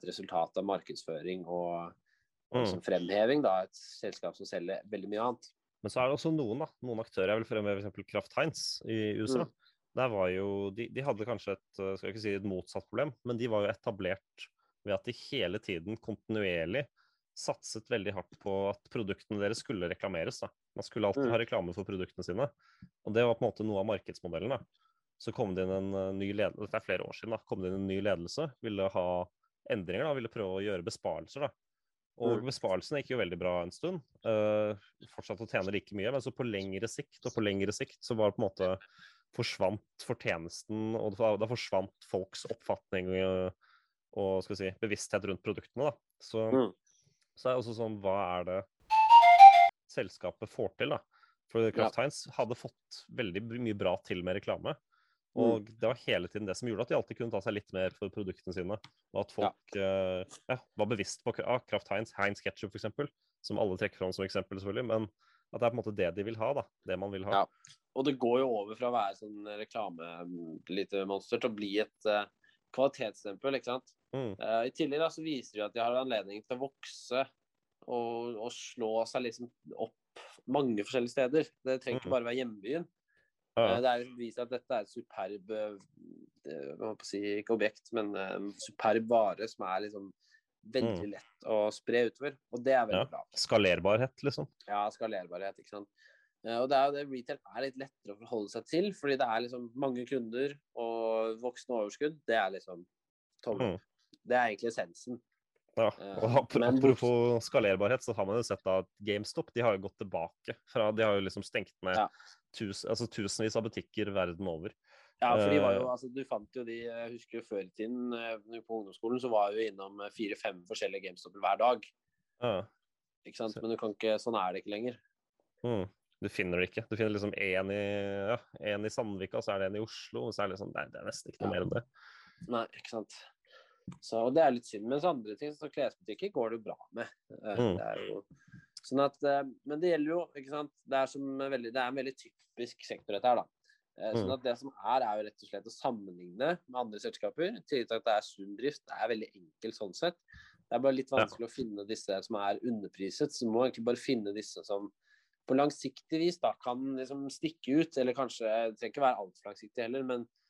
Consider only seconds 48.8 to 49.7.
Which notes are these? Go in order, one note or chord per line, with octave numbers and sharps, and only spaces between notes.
A5
A#5
F5
G5
F5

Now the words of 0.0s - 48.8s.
et resultat av markedsføring og, og Mm. som fremheving, da, et selskap som selger veldig mye annet. Men så er det også noen da, noen aktører. Jeg vil fremheve f.eks. Kraft Heinz i USA. Mm. Der var jo, de, de hadde kanskje et, skal jeg ikke si et motsatt problem, men de var jo etablert ved at de hele tiden kontinuerlig satset veldig hardt på at produktene deres skulle reklameres. Da. Man skulle alltid Mm. ha reklame for produktene sine. Og det var på en måte noe av markedsmodellen. Da. Så kom det inn en eh, ny ledelse, dette er flere år siden, da, kom det inn en ny ledelse, ville ha endringer, da, ville prøve å gjøre besparelser. da. Og Mm. besparelsene gikk jo veldig bra en stund. Uh, fortsatte å tjene like mye, men så på lengre sikt og på lengre sikt så var det på en måte forsvant fortjenesten, og da da forsvant folks oppfatning og, og skal vi si, bevissthet rundt produktene. da. Så, Mm. Så er det også sånn, hva er det